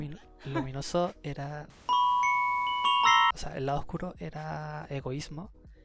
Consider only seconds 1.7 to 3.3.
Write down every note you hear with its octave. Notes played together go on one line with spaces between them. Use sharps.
B5 C#6
C#7
F#7
B5 C#6 F7
A#5 C6 E6 A#6 C7 G7